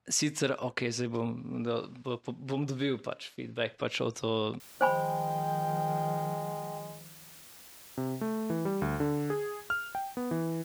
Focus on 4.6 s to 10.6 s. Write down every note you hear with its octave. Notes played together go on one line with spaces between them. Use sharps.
D#3 F3 G#3 C5 G5 G#5 B5
C3
A3
E3
G3
D2
D3
G#4
F6
G5
B3
E3